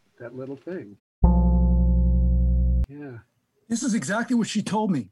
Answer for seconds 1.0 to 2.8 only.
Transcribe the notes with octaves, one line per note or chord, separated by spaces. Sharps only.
B1 F3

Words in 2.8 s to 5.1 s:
Yeah. This is exactly what she told me.